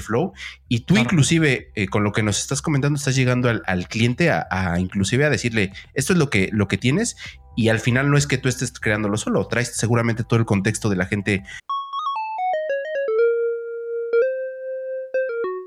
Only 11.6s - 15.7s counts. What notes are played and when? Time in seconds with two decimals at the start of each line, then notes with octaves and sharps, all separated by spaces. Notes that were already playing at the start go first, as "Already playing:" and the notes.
11.69 C#6
11.93 C#6
11.99 D#6
12.06 C#6
12.16 A5
12.38 F#5
12.53 D#5
12.70 C#5
12.85 D#5
12.95 C#5
13.08 A4
13.19 A#4
14.13 A#4
14.22 C5
15.14 C5
15.29 A#4
15.44 F#4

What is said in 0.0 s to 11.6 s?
flow. Y tú inclusive eh, con lo que nos estás comentando estás llegando al, cliente a, inclusive a decirle esto es lo que, lo que tienes y al final no es que tú estés creándolo solo, traes seguramente todo el contexto de la gente